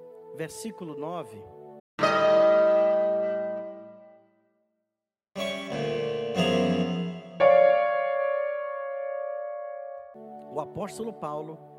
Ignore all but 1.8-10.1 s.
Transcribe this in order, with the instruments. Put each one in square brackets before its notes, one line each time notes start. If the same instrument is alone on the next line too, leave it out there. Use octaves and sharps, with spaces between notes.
[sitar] A2 G3 D#5
[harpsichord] G3 C#4 E5 C#6
D2 A#2
F#2 E3 F3 B3 G#4 A#5
[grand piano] C#5 D5 F5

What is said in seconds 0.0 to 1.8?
versículo 9,